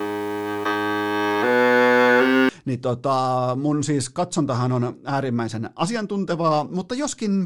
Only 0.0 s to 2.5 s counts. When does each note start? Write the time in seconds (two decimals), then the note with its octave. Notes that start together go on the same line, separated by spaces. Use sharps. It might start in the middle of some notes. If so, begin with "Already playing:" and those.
Already playing: G#2
0.65 G#2
1.43 B2
2.20 C3